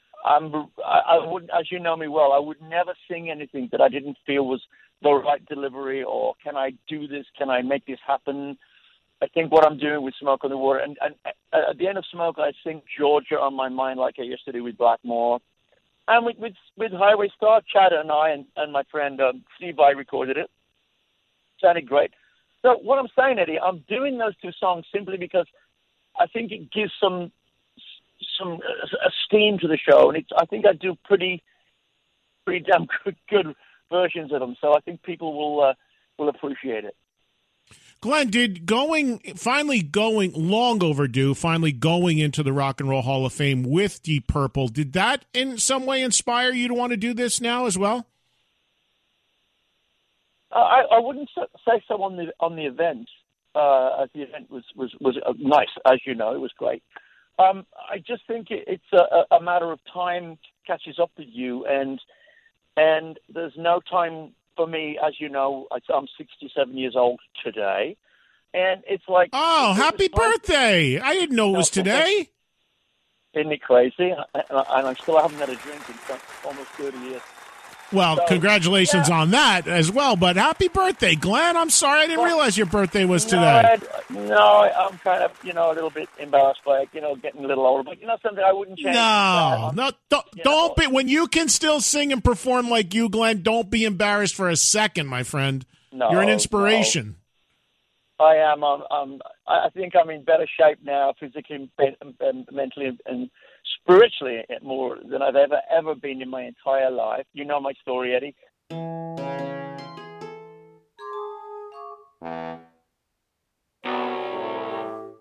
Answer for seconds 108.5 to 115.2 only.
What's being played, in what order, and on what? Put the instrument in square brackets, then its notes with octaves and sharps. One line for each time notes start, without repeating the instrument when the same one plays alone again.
[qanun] E3
C#3
C#4
C6
G#4
A4
[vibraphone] G#4 C6 D6 [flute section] A#5
[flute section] G#4 [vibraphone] A5
[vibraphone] F5 C#6 D6
[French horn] E2
[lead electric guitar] C2 [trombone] B3 [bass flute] F#4 [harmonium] C#5
[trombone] A2
[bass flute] G4